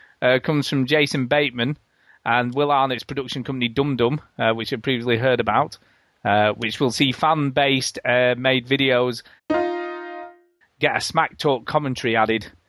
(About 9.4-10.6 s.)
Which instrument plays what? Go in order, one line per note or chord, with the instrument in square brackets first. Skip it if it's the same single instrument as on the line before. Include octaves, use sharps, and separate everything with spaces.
[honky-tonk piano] D#4 F4